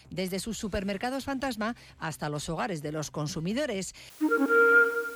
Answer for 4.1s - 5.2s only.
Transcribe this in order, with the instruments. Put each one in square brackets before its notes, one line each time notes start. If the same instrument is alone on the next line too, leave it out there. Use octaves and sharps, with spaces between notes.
[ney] D#4
A#4
C#4
A#4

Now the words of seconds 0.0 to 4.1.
desde sus supermercados fantasma hasta los hogares de los consumidores.